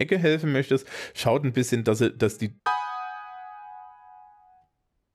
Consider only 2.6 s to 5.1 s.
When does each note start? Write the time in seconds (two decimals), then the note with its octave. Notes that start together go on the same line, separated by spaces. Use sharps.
2.66 F#5 G#5 B5 D#6 G6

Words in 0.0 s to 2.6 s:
Ecke helfen möchtest. Schaut ein bisschen, dass, dass, die,